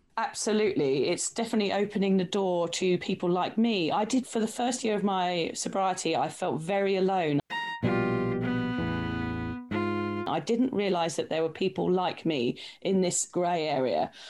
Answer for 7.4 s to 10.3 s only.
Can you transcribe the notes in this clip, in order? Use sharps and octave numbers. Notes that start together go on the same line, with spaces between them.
A#5
A#1 B2 G3 F4 G4
B3
A1 E2 E3
G#2 F4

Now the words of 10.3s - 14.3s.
I didn't realize that there were people like me in this grey area.